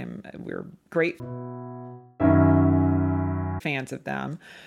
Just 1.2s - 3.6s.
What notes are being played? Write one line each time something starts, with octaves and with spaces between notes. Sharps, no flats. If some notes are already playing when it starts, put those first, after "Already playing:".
Already playing: B2 E4
F#2 D#3 F#3 C#4 E4 E5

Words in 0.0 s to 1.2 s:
am we're great